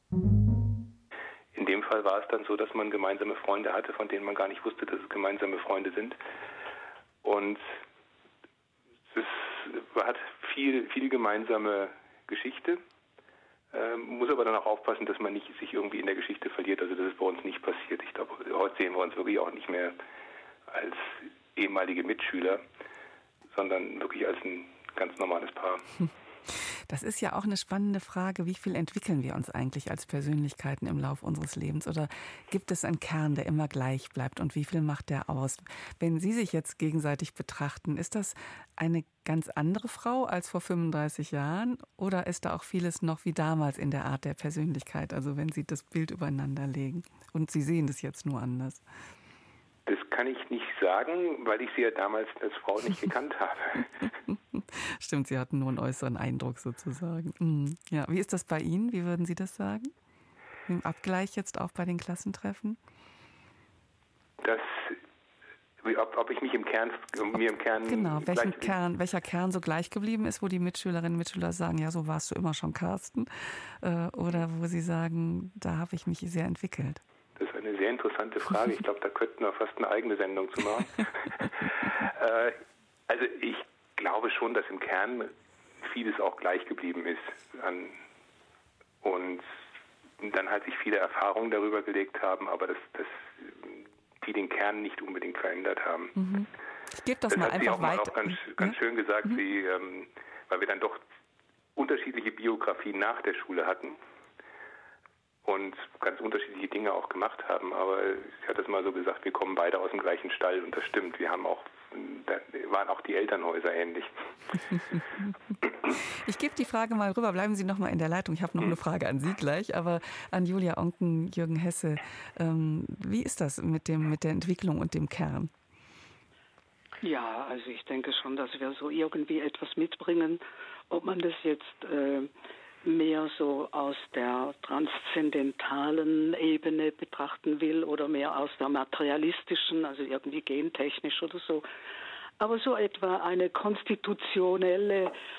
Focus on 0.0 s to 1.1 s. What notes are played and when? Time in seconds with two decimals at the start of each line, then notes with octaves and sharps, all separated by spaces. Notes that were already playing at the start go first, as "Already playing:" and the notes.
0.12 F#3
0.23 G#1 G#3
0.48 A#3